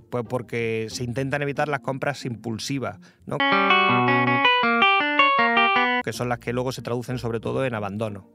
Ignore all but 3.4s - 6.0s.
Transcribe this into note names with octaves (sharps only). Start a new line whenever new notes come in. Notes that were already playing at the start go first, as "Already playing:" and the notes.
Already playing: C#4
G3
F#4
B2
C#4
C#4
B4
A#3
G4
D4
C#5
A#3
G4
B3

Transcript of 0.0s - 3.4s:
Pues porque se intentan evitar las compras impulsivas, ¿no?